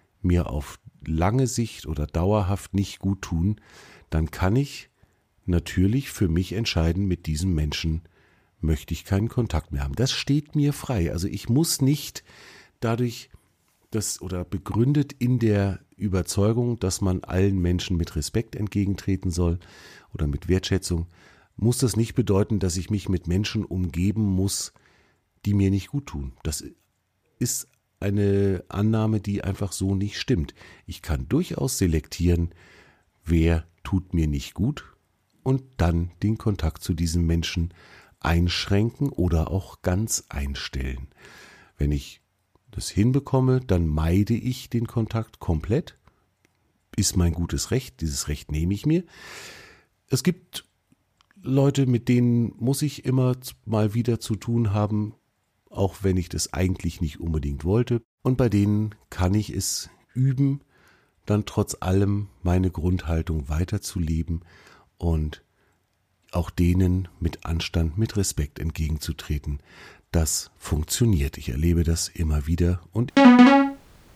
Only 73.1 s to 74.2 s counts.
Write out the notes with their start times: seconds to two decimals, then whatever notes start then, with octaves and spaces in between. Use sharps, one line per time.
73.17 C#4
73.25 B3
73.39 B3
73.46 C#4